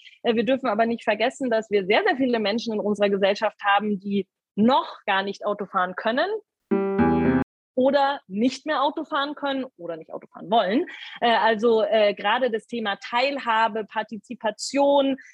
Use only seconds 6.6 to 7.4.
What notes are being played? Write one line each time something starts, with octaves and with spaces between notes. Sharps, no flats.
G3
E2
C3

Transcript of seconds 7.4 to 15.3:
oder nicht mehr Auto fahren können oder nicht Auto fahren wollen. Äh, also äh, gerade das Thema Teilhabe, Partizipation,